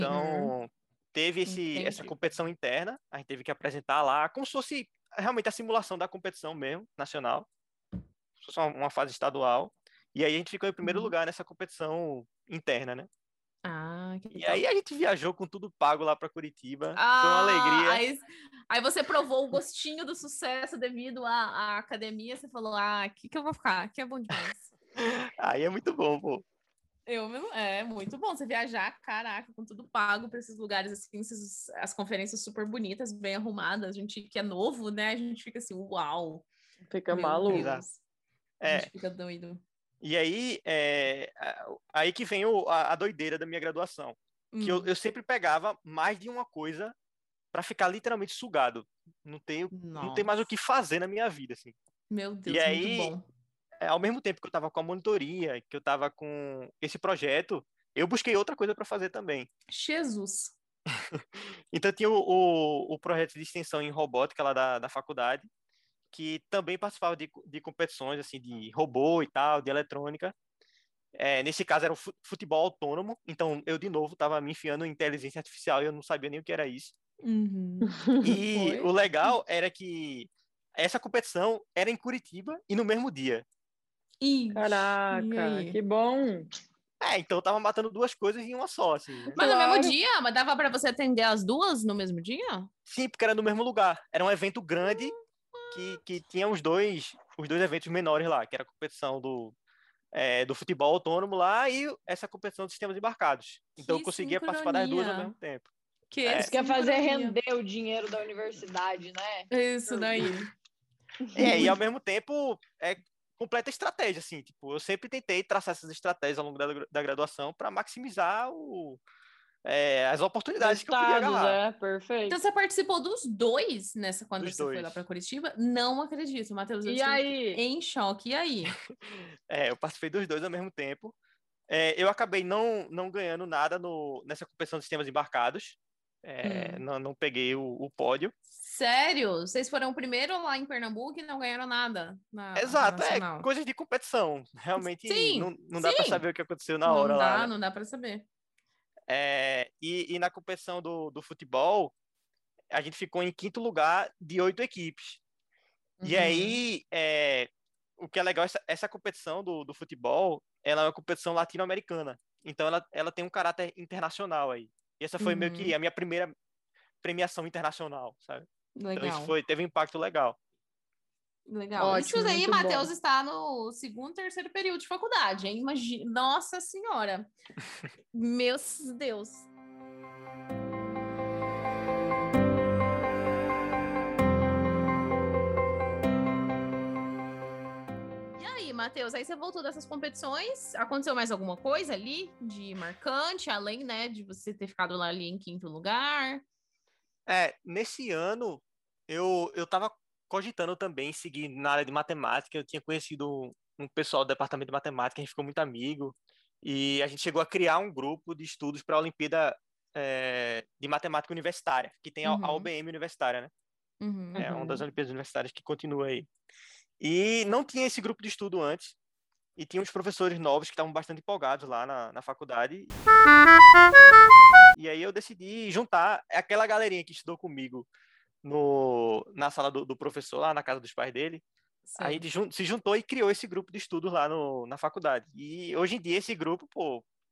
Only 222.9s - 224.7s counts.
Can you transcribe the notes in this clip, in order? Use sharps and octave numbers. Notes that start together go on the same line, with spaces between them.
A4
D4
E4
B5
F4
C#5
A4
C6
F#5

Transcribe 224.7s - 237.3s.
E aí eu decidi juntar aquela galerinha que estudou comigo no, na sala do, do professor, lá na casa dos pais dele. Sei. A gente jun- se juntou e criou esse grupo de estudos lá no, na faculdade. E hoje em dia esse grupo, pô,